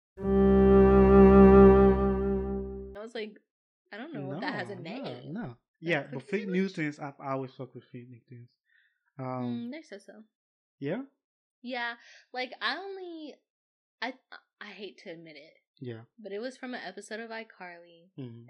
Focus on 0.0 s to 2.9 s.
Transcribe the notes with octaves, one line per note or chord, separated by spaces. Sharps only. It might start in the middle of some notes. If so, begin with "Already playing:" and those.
C2 G3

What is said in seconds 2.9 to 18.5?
I was like, I don't know if that has a No, name. No, no. Yeah, but fig sandwich? Newtons, I've always fucked with fig Newtons. Um, Mm, they're so so. yeah, Yeah, like I only, I I hate to admit it, yeah. but it was from an episode of iCarly, mhm.